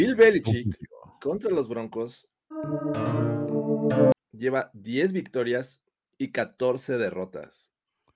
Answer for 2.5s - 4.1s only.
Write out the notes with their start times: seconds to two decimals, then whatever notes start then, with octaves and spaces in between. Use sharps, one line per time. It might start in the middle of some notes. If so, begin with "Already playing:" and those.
Already playing: D#4
2.63 D3
2.94 A2
3.06 A#2 D3
3.48 A3
3.90 C3 D4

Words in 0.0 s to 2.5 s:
Bill Belichick contra los Broncos